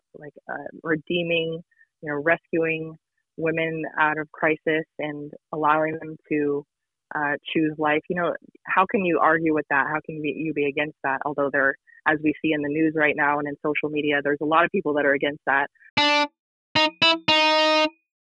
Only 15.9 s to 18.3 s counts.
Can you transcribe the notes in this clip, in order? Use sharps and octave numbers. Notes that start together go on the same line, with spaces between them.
D4
D#4
E4
D#4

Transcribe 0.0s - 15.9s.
like uh, redeeming, you know, rescuing women out of crisis and allowing them to uh, choose life. You know, how can you argue with that? How can you be against that? Although there, as we see in the news right now and in social media, there's a lot of people that are against that.